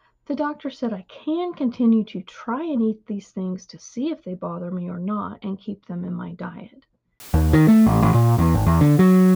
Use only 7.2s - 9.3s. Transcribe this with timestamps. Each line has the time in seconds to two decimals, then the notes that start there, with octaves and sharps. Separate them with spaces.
7.34 D#2
7.53 D#3
7.68 A3
7.87 A1
8.02 A1
8.14 A#2
8.38 E2
8.54 G#1
8.67 E2
8.81 D3
8.99 F#3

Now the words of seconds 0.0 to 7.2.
the doctor said I can continue to try and eat these things to see if they bother me or not and keep them in my diet.